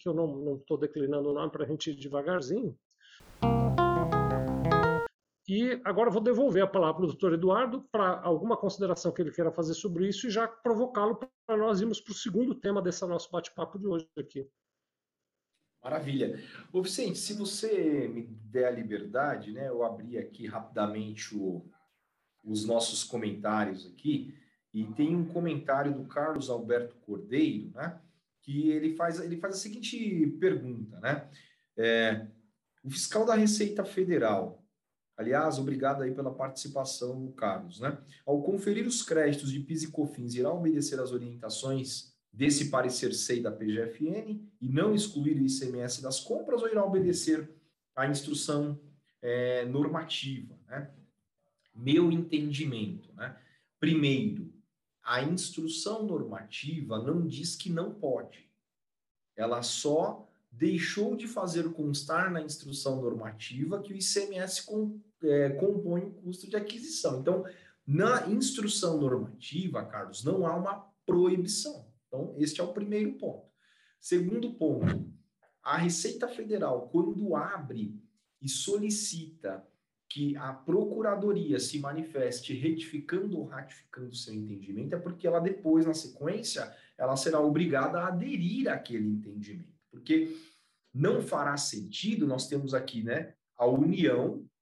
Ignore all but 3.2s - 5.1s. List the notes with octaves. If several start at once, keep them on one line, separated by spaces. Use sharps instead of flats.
C2 A#3
C3
C2 F4
E3
C2 G#4
C3
C2
E3
G#4
A#4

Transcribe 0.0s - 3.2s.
que eu não estou declinando o nome para a gente ir devagarzinho.